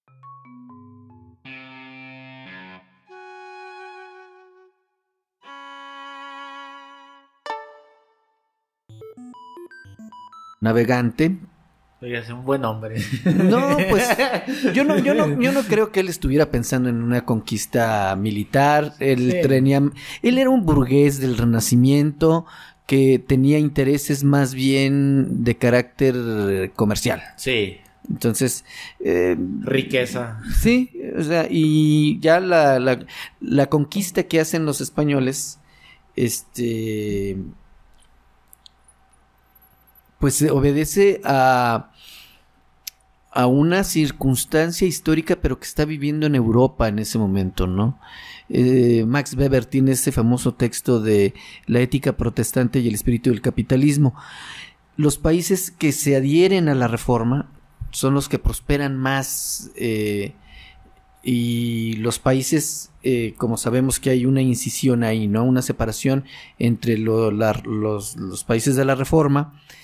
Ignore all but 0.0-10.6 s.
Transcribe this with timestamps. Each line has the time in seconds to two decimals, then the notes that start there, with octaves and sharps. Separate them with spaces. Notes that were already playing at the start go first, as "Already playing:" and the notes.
0.08 C3
0.23 C#6
0.45 B3
0.69 G#2
1.10 F2
1.45 C3
2.46 F#2
3.09 F#4 G#5
5.44 C#4 B5
7.46 A4 D5
8.89 A2
9.01 A4
9.17 B3
9.34 B5
9.57 F4
9.71 G6
9.85 G2
9.99 A3
10.12 B5
10.33 E6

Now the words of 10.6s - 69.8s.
navegante Oiga, es un buen hombre. no, pues yo no, yo no, yo no creo que él estuviera pensando en una conquista militar. Él Sí. tenía, él era un burgués del Renacimiento que tenía intereses más bien de carácter comercial. Sí, Entonces, eh, riqueza. sí, o sea, y ya la, la, la conquista que hacen los españoles, este, pues obedece a, a una circunstancia histórica, pero que está viviendo en Europa en ese momento, ¿no? Eh, Max Weber tiene ese famoso texto de la ética protestante y el espíritu del capitalismo. Los países que se adhieren a la reforma son los que prosperan más eh, y los países, eh, como sabemos que hay una incisión ahí, ¿no? Una separación entre los, los países de la reforma